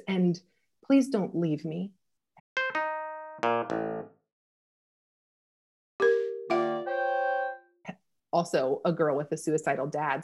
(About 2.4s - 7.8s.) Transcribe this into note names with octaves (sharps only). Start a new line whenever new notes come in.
C5
D#4
A#2
A1
G4 A#4
D#3 A#3 F4 D5 E5 F#5
C5 C#5 G5